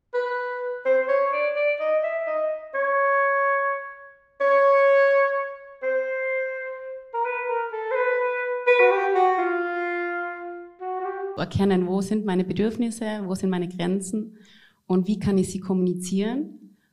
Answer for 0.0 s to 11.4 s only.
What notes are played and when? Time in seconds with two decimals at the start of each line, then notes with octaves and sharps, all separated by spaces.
0.14 B4
0.85 C5
1.09 C#5
1.32 D5
1.56 D5
1.80 D#5
2.03 E5
2.27 D#5
2.74 C#5
4.41 C#5
5.83 C5
7.14 A#4
7.25 B4
7.49 A#4
7.72 A4
7.91 C5
7.96 B4
8.67 B4
8.80 F#4
8.91 G4
9.15 F#4
9.38 F4
10.81 F#4
11.00 F#4
11.05 G4